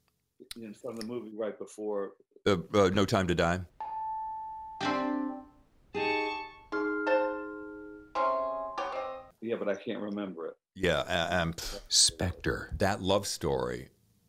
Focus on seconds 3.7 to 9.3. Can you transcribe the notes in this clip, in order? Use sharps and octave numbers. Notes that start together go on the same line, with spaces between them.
A5
C4 D4 G4
D#4 G4 G#4 A5 C#6
D#4 G#4 C6 F6
C5 F#5 A5
C3 C#4 G#4 C6
B3 G4 C#5
C4 D#5